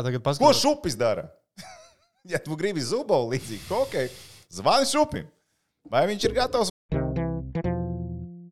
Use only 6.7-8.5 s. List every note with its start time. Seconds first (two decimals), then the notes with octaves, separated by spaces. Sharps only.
6.92 C2 C3 D#3
7.16 E3
7.55 E3
7.64 E2 B2 F3